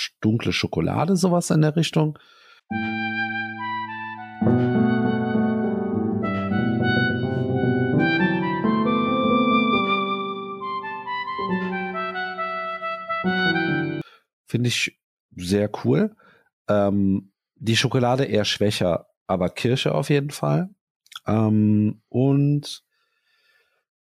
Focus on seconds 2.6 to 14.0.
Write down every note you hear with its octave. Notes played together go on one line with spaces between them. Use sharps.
A2 G5
B5
A5
F#5
A2
B2
A3
A3
A3
G3
A2
A2
G2 E5
A2 F#5
B2
A2
B2 F#5
C3
B2
B2
C3
B2
C3 F#5
B2
D3
E3 G5
F#3 A5
B5
A3 C6
B3 D6
C4
A3
B3
A3
G3
C6
A5
B5
C6
G3
F#3 A5
G5
E5
F#5
E5
E5
E5
F#3 F#5
E3
G5
D3